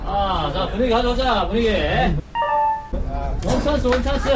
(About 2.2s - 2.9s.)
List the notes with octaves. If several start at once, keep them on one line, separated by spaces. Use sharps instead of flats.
A#5
D5
A5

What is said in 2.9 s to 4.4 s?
one chance, one chance.